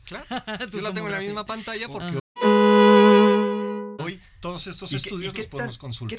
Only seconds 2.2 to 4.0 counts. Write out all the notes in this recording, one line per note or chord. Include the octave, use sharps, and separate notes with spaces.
G#3 B4